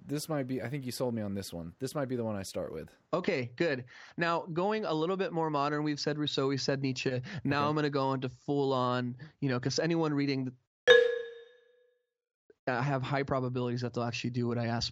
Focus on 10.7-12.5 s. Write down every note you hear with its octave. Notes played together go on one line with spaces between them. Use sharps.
A#4 B4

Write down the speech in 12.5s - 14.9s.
I uh, have high probabilities that they'll actually do what I ask.